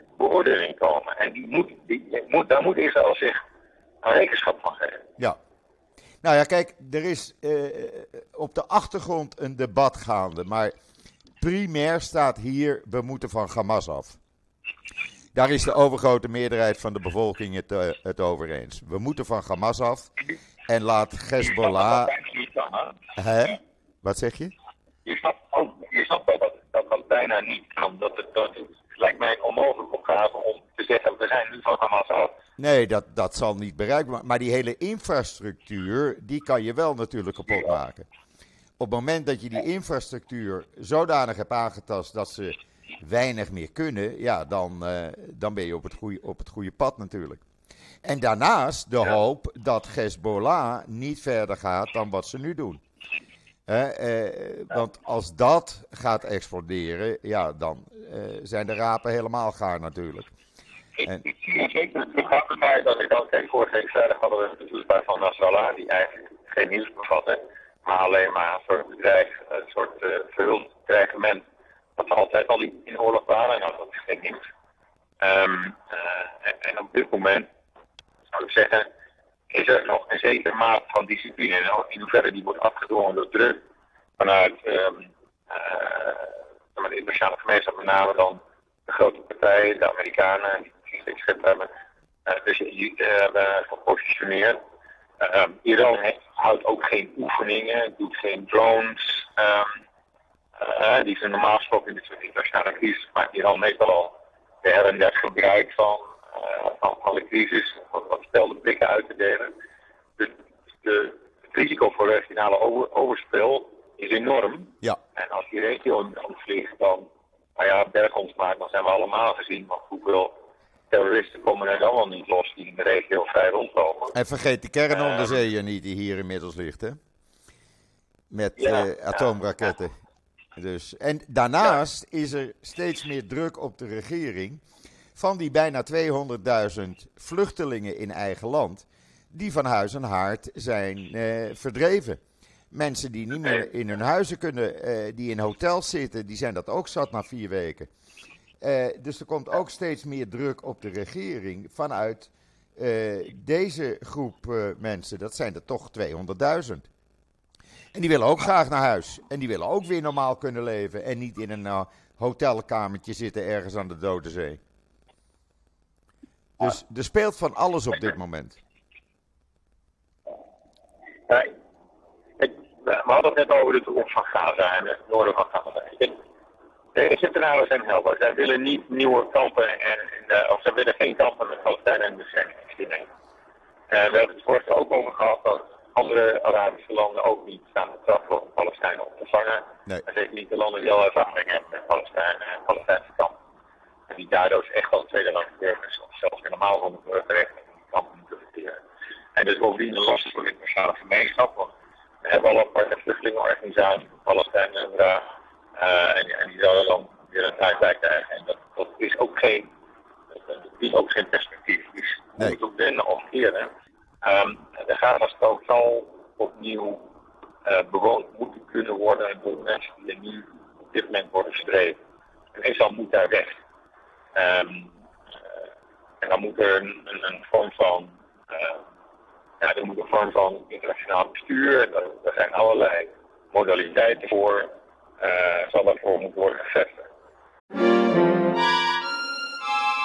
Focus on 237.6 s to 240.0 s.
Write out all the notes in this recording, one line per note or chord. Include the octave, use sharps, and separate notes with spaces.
G3 A#3 C#4 F4 C#5 D5
F2 E3 F3 G3
A#5 B5 D6 F#6 G#6
F6
G#5 C6 D6 E6